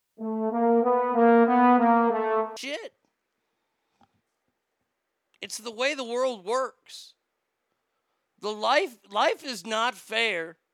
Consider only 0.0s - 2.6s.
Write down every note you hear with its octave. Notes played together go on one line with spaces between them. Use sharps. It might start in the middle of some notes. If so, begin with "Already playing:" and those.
A3
A#3
B3
A#3
B3
A#3
A3